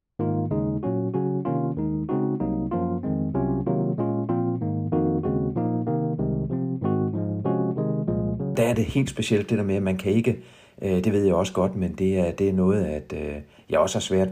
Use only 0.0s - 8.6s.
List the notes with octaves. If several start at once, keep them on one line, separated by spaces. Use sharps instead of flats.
G#2 D#3 A#3 F4
D#2 C#3 G#3 D#4
A#2 F#3 C#4 F#4
C#3 F#3 C#4 F#4
C3 D#3 A#3 C#4 F4
D#2 D#3 G#3 D#4
C#3 G#3 C4 D#4 F#4
C2 C3 F#3 A#3 D#4
F#2 F3 A#3 F4
F2 D#3 G#3 C4
C2 C3 F#3 C#4 F4
C3 D#3 F#3 A#3 F4
A#2 G#3 C#4 F4
A#2 F3 C4 F4
G#2 D#3 A#3
F2 D#3 A#3 D#4 F#4
D#2 C#3 G#3 C4 F#4
A#2 F3 A#3 D#4
C3 D#3 A#3
C2 C3 D#3 G#3
C3 F3 C4
G#2 D#3 G#3 C4 F#4
G#2 F3 G#3
C3 F3 G#3 C#4 F#4
C3 D#3 G#3
C2 A#2 F3 G#3
C#3 F#3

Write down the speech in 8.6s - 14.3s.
der er det helt specielt det der med, at man kan ikke, øh, det ved jeg også godt, men det er, det er noget, at øh, jeg også har svært